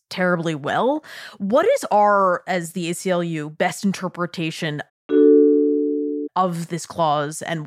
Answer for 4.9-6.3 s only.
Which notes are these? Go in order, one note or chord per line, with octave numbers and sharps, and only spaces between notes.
D4 F#4 A4